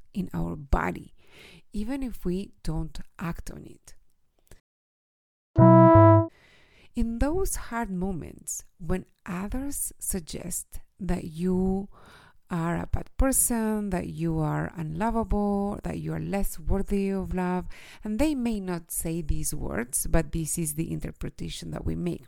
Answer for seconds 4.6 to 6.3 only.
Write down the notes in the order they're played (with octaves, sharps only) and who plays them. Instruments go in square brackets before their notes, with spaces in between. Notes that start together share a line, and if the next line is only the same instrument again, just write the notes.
[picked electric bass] B2 F#3 [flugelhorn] E4
[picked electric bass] G#2